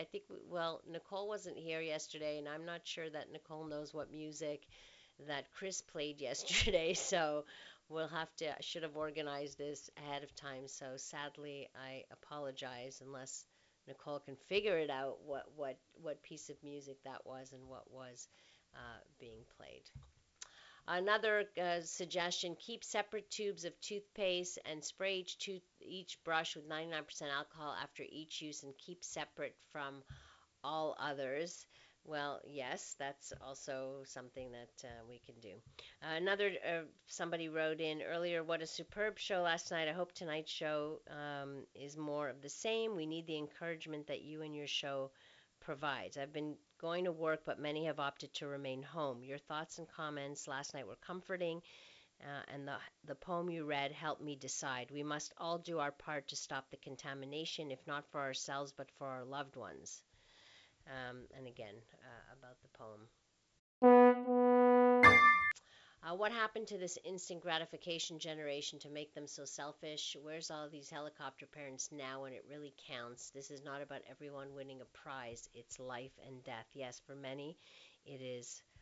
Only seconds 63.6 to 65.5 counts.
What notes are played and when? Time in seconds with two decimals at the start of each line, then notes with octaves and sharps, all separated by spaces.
63.83 B3
64.26 B3
65.03 D6 A6 C7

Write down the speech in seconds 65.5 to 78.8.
Uh, what happened to this instant gratification generation to make them so selfish? Where's all these helicopter parents now when it really counts? This is not about everyone winning a prize, it's life and death. Yes, for many, it is